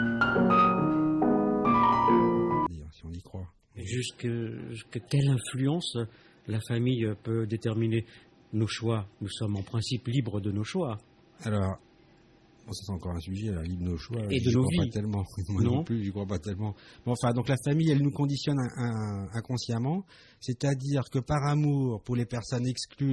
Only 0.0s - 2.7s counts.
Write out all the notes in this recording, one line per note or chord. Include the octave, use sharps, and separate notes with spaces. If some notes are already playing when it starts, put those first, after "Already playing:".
Already playing: A#2 F#6
F6
F#3 A#3
D#6
D#3
G#3 B3
A#2 D6
B5
A#5
B5
F3 A#3
D#3 B5